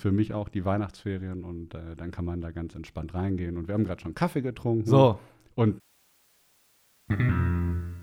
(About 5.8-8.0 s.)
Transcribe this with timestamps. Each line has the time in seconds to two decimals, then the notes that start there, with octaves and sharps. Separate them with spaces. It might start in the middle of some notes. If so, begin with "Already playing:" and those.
7.10 G2
7.19 B2
7.29 F2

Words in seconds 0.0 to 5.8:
für mich auch die Weihnachtsferien und äh, dann kann man da ganz entspannt reingehen. Und wir haben gerade schon Kaffee getrunken. So. Und